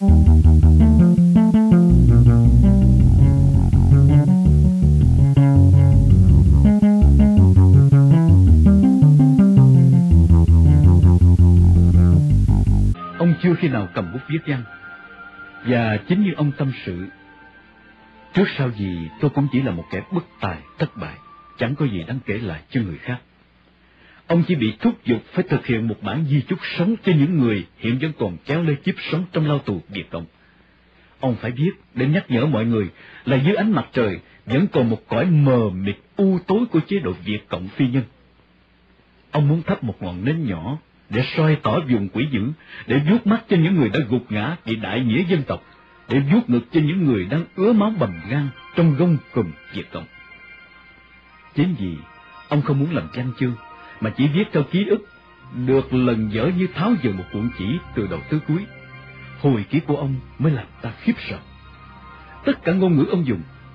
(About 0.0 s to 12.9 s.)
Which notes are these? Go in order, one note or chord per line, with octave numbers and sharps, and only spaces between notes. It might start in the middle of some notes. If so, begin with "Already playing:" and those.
Already playing: G3
D#2
D#2
D#2
D#2
A3
F3
F3
A3
A3
F3
B1
A#2
A#2
B1
G3
B1
F1
C#3
F1
F1
F1
C#3
D3
F#3
D2
F#3
D2
E1
C#3
C#3
F#2
C#3
G#1
F#2
C#2
C#2
G#3
G#3
C#2
G#3
F#2
F#2
C#3
C#3
E3
F#2
D#2
G3
C4
D3
C4
G3
C3
F3
F3
E2
E2
E2
D3
F2
F2
F2
F2
F1
F2
F2
D3
G1
G1
G1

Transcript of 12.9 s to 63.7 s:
ông chưa khi nào cầm bút viết văn. Và chính như ông tâm sự, trước sau gì tôi cũng chỉ là một kẻ bất tài, thất bại, chẳng có gì đáng kể lại cho người khác. Ông chỉ bị thúc giục phải thực hiện một bản di chúc sống cho những người hiện vẫn còn kéo lê kiếp sống trong lao tù Việt Cộng. Ông phải viết để nhắc nhở mọi người là dưới ánh mặt trời vẫn còn một cõi mờ mịt u tối của chế độ Việt Cộng phi nhân. Ông muốn thắp một ngọn nến nhỏ để soi tỏ vùng quỷ dữ, để vuốt mắt cho những người đã gục ngã vì đại nghĩa dân tộc, để vuốt ngực cho những người đang ứa máu bầm gan trong gông cùm diệt Cộng. Chính vì ông không muốn làm văn chương, mà chỉ viết theo ký ức, được lần dở như tháo dần một cuộn chỉ từ đầu tới cuối. Hồi ký của ông mới làm ta khiếp sợ. Tất cả ngôn ngữ ông dùng,